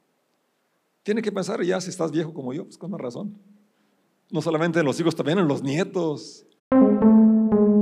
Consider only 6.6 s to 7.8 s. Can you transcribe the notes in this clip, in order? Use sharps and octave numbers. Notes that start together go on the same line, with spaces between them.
C4
G#3
A3
G#3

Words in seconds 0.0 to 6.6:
Tiene que pensar ya si estás viejo como yo, pues con más razón. No solamente en los hijos, también en los nietos.